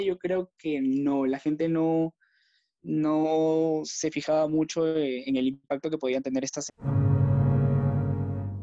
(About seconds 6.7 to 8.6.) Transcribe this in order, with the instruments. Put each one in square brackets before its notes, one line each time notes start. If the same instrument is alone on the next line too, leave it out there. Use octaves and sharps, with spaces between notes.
[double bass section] G1 A2 C#3 A#3